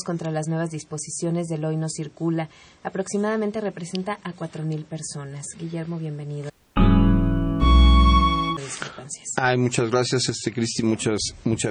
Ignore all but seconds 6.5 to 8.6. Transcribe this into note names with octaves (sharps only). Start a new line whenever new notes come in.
D#1 G#2 E3 F#3 G#3 C#4 D#6
B1 C#6